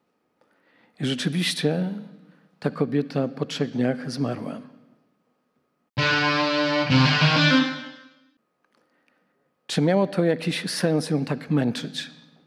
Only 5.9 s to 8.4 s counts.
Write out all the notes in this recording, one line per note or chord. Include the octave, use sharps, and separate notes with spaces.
D3
C3
D3
D#3
D4
C4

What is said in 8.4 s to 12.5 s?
Czy miało to jakiś sens ją tak męczyć?